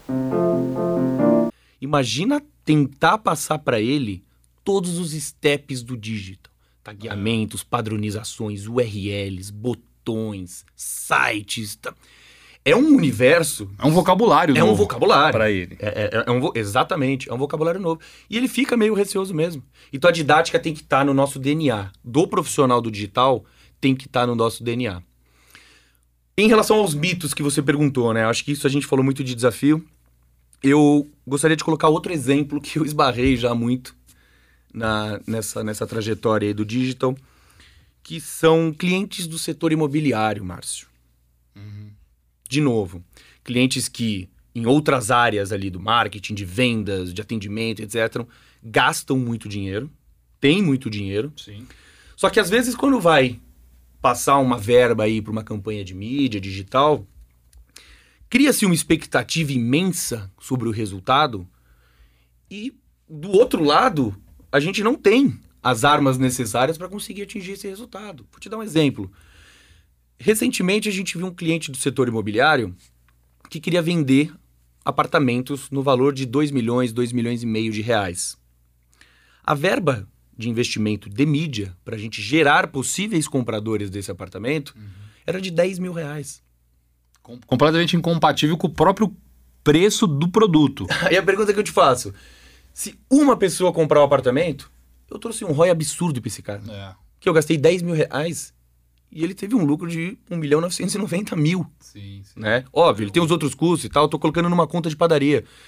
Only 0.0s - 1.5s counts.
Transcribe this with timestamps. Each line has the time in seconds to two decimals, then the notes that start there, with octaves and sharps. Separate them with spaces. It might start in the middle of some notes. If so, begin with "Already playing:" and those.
0.09 C3
0.31 F3 A3
0.52 C3
0.75 F3 A3
0.97 C3
1.19 E3 A#3 D4 F4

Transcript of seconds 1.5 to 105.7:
Imagina tentar passar para ele todos os steps do digital. Tagueamentos, padronizações, URLs, botões, sites. Tá. É um universo. É um vocabulário É um vocabulário. Para ele. É, é, é um, exatamente, é um vocabulário novo. E ele fica meio receoso mesmo. Então a didática tem que estar tá no nosso DNA. Do profissional do digital, tem que estar tá no nosso DNA. Em relação aos mitos que você perguntou, né? Acho que isso a gente falou muito de desafio. Eu gostaria de colocar outro exemplo que eu esbarrei já muito na, nessa, nessa trajetória aí do digital, que são clientes do setor imobiliário, Márcio. Uhum. De novo, clientes que em outras áreas ali do marketing, de vendas, de atendimento, etc., gastam muito dinheiro, têm muito dinheiro. Sim. Só que às vezes quando vai passar uma verba aí para uma campanha de mídia digital, cria-se uma expectativa imensa sobre o resultado e do outro lado a gente não tem as armas necessárias para conseguir atingir esse resultado. Vou te dar um exemplo. Recentemente a gente viu um cliente do setor imobiliário que queria vender apartamentos no valor de 2 milhões, 2 milhões e meio de reais. A verba de investimento de mídia para a gente gerar possíveis compradores desse apartamento uhum. era de 10 mil reais. Completamente incompatível com o próprio preço do produto. e a pergunta que eu te faço: se uma pessoa comprar o um apartamento, eu trouxe um ROI absurdo pra esse cara. É. Que eu gastei 10 mil reais e ele teve um lucro de 1 milhão 990 mil. Sim, sim. Né? Óbvio, ele tem os outros custos e tal, eu tô colocando numa conta de padaria.